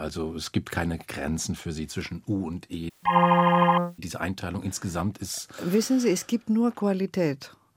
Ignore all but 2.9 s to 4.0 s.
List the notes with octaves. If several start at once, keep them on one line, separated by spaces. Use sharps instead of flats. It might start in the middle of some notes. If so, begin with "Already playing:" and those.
F3 G#5 A#5 C6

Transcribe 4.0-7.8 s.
Diese Einteilung insgesamt ist. Wissen Sie, es gibt nur Qualität,